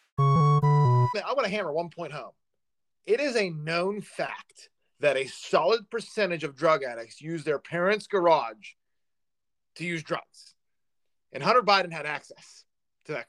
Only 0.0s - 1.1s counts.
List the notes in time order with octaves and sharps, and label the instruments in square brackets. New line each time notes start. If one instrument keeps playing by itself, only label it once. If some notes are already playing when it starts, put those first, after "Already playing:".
[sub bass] C#3 [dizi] C#6
[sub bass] E3
D3
[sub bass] D3 [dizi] B5
[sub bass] B2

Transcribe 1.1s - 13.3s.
to I want to hammer one point home. It is a known fact that a solid percentage of drug addicts use their parents' garage to use drugs. And Hunter Biden had access to that